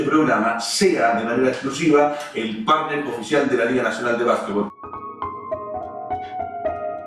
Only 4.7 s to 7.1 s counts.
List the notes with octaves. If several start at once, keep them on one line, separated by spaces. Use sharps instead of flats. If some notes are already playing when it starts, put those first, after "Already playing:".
Already playing: C#6
D#6
C#6
C6
D#5
F#5
F5
F#5
F5
D#5
F5